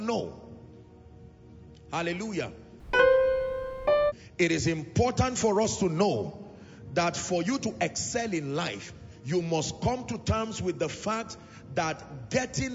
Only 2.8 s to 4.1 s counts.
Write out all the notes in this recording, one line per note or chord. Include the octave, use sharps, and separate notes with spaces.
B4
C5
D5